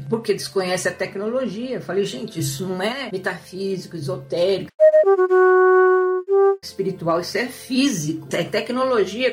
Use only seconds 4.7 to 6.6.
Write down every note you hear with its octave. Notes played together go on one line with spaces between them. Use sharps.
D#5
D#5
G4
F#4
F#4
G4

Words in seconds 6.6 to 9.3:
espiritual, isso é físico. É tecnologia.